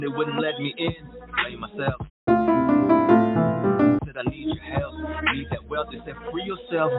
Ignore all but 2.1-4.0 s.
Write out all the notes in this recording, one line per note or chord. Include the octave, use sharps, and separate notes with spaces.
D2 F4
E4
C3
D4
G3
E4
A2 F4
E3
G3
D4